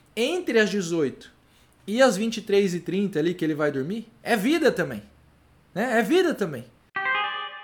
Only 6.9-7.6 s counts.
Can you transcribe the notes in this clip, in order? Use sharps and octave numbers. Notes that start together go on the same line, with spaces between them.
G4
C5
G#4
D5